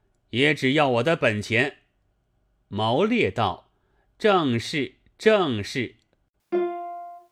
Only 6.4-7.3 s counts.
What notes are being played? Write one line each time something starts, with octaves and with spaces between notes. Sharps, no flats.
F4 F5